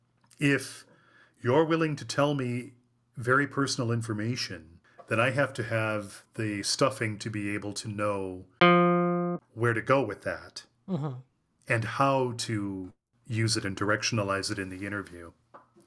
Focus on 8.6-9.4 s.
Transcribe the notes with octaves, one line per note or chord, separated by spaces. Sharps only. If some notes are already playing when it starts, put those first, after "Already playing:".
F3